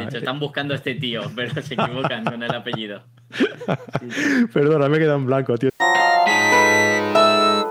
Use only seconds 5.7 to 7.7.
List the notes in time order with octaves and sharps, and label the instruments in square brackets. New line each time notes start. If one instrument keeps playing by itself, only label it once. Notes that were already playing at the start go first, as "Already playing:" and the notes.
[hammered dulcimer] F3 F#3 [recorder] A#6
[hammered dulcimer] D#5 A5 [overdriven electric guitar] F5
[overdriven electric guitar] G#3 D#4 [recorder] B6
[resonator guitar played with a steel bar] A4 B4
[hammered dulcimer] A4 B4 [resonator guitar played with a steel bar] E5 [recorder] E6